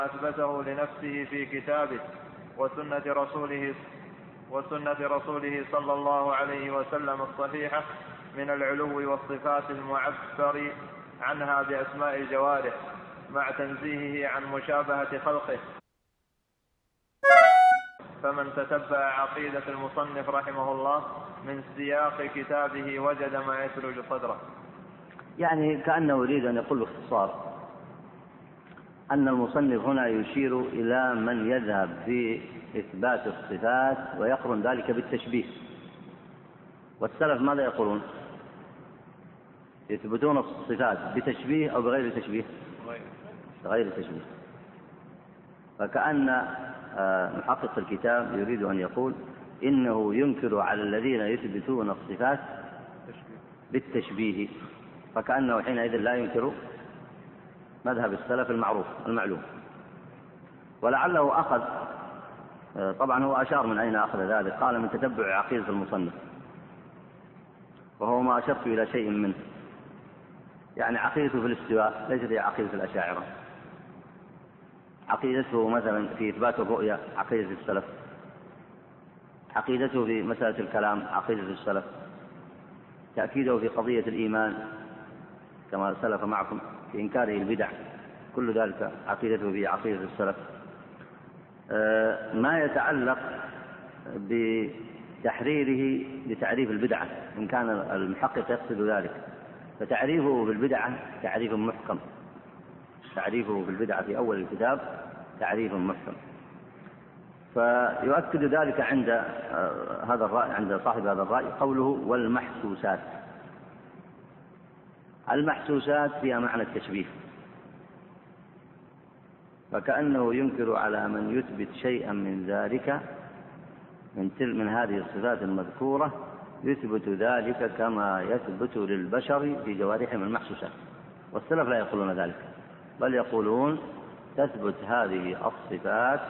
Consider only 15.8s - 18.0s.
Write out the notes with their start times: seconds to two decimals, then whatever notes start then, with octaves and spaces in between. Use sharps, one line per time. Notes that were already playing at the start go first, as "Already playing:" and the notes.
17.24 C#5
17.30 F5
17.36 E5
17.42 F#5